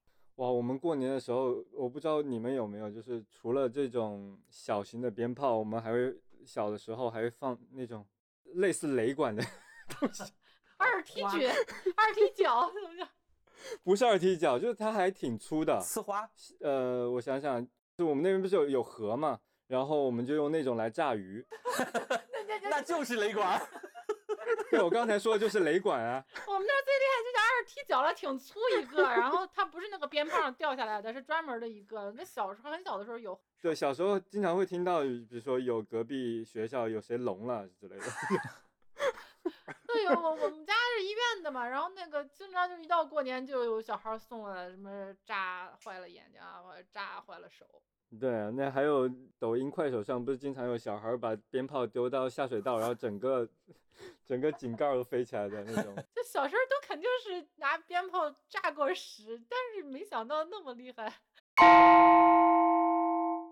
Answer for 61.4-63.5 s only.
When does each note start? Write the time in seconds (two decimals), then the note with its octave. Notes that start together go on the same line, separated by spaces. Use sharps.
61.57 E4 F5 A5 A#5 C6 C#7